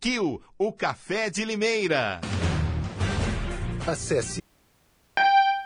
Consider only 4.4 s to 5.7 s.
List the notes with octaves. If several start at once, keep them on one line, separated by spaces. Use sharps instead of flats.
G5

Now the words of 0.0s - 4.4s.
Kill, o café de Limeira. Acesse